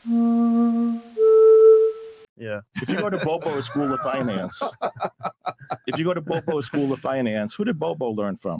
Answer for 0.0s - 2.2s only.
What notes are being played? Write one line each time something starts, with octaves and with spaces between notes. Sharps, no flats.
A#3
A4